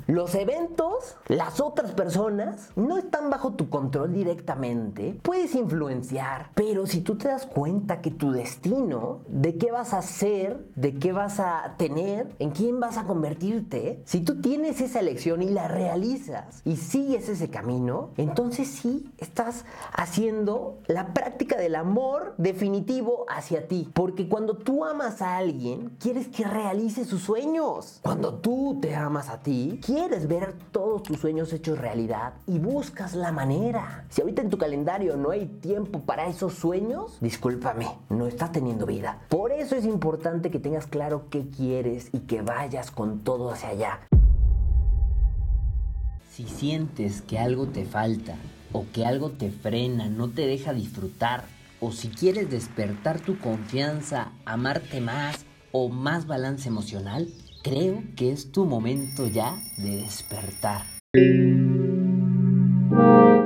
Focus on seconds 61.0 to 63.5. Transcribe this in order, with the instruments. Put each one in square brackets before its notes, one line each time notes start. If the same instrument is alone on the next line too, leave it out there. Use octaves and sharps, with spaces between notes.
[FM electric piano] C3 F#3
[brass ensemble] G#2 A#3 G4